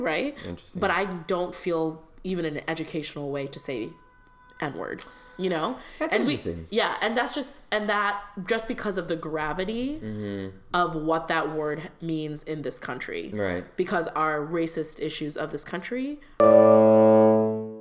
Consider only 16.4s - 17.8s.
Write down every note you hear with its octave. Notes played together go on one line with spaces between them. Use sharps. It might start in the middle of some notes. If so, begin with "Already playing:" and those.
Already playing: A2 D5